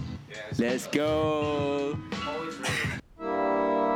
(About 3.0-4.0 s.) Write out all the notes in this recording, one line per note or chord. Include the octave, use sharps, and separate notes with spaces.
G2 G3 A#3 E4 E5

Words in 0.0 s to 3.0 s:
Yeah, let's go.